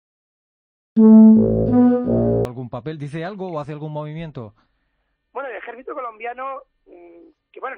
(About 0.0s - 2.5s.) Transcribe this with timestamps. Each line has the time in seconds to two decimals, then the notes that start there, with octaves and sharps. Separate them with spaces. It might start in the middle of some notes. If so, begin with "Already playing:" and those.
0.97 A3
1.36 A1
1.67 B3
2.06 A#1